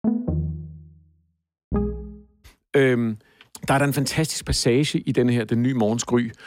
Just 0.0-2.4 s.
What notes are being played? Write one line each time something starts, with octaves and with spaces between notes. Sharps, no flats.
A3 B3
E2 D#3 F3
B1 E2 G#3 G#4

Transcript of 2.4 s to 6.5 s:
Øhm, der er der en fantastisk passage i den her, Den nye morgensgry,